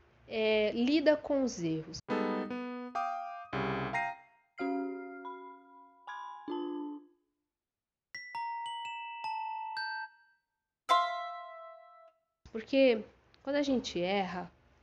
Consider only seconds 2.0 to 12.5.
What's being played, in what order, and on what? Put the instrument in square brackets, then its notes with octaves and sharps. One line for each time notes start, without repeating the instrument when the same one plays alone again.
[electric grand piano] G3 G#3 B3 D#4 A4
B3
F5 G5 D6 D#6
C2 C#3 G3
F5 G5 A#5 A#6 C7 D#7
[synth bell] C#4 F#4 F5 F6 C7
B5
G#5 B5 C6 G#6
D4 F4 A5
[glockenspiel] B6
A#5
F#7
E7
A5
G6
[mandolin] E5 F5 C6